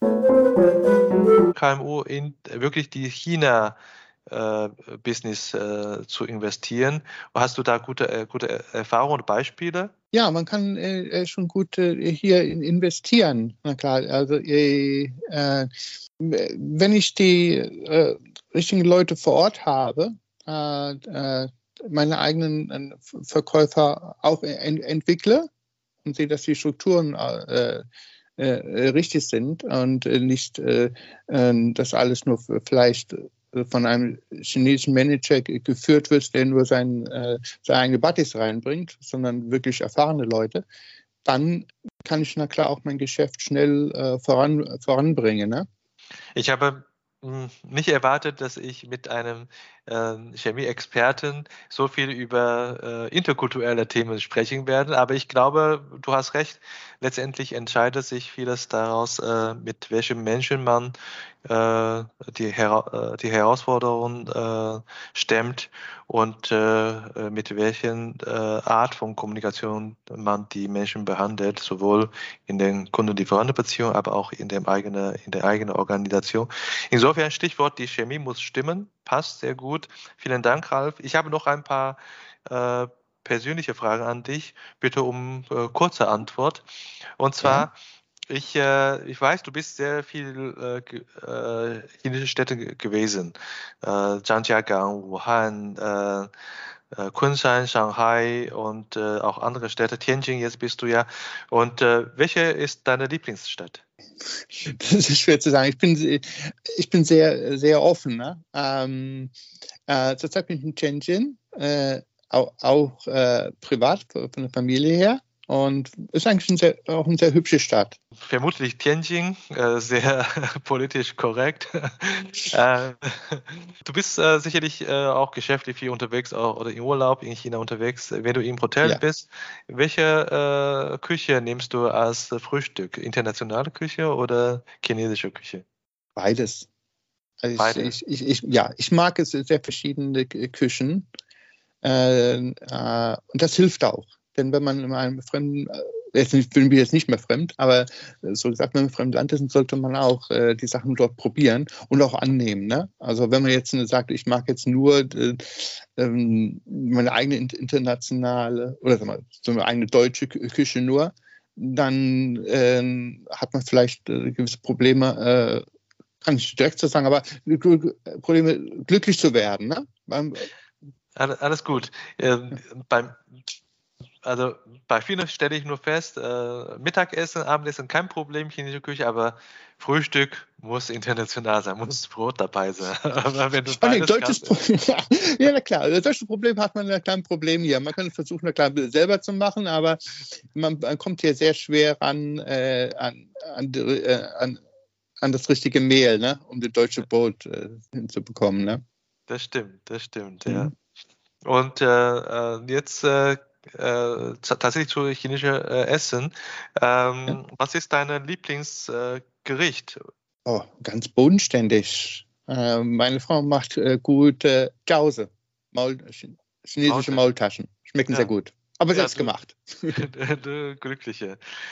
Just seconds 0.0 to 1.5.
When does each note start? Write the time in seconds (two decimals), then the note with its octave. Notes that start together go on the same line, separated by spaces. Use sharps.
0.02 A3 B3 C#5
0.22 C5
0.29 A#3 C4
0.35 C5
0.43 B4
0.56 F3 G3 C#5
0.63 C5
0.83 F#3 G#3 B4
1.10 F#3 G#3
1.25 F#3 A4
1.37 F3 G3